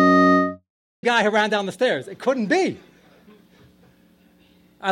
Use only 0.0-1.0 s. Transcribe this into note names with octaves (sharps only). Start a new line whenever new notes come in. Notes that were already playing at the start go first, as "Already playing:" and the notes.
Already playing: F#2 D#5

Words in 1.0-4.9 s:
guy who ran down the stairs. It couldn't be. I